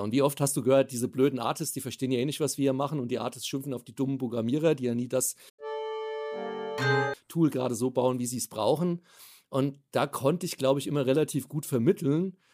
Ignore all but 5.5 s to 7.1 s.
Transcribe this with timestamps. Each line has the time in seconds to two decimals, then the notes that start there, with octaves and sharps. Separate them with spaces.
5.61 A4 D5
6.33 D3 G3 A#3
6.78 C3 D#3 G#3 C#4 G#4 G6 A#6